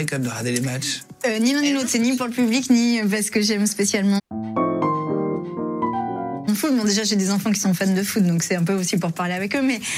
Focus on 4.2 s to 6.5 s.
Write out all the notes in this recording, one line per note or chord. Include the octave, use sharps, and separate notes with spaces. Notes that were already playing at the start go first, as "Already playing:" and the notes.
A2
F3 A3 C4 D#4 C#6
D#3 C6
G3 A#3 D#4
F3
A#3 D#4
A#2 B5
G5
F#5
F#3 A#3 C#4
F5
C#3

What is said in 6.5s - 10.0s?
le foot. Bon, déjà, j'ai des enfants qui sont fans de foot, donc c'est un peu aussi pour parler avec eux, mais,